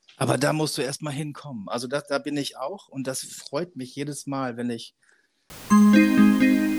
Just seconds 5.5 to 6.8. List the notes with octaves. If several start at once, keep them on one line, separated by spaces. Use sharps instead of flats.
G#3 C6
C4 D#4
G#3
C4 D#4